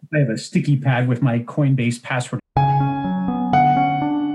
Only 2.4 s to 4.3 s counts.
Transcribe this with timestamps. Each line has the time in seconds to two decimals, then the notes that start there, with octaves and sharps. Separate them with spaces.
2.56 C#3 G#5
2.80 C#4
3.04 F#3
3.28 B3
3.53 D3 F#5
3.77 C#4
4.02 D4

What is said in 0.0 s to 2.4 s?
if i have a sticky pad with my coinbase password